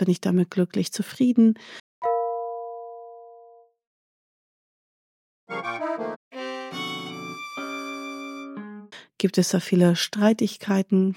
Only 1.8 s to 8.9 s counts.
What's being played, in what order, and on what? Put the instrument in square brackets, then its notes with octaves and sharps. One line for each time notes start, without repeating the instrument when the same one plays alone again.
[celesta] A#4 F5 B5
[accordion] C#3 F3 G3 A#3 F5 C#6
A#2 F4 G5 C#6 D6
D#4 E4
D#3 F3 A3 A#3
[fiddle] C4 G4
[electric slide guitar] F2 B2 D3 [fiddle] F#5 C#6
[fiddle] D6
[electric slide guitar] C#4 G4 D#5
G#3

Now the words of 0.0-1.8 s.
Bin ich damit glücklich zufrieden?